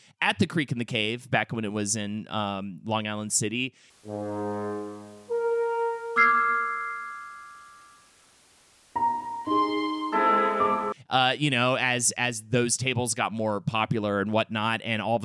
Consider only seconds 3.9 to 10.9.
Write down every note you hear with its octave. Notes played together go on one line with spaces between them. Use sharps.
G#2
A#4
D6 E6 F6 G#6 C7
A#5
D#4 G#4 C6
G#3 C4 E4 A4
D6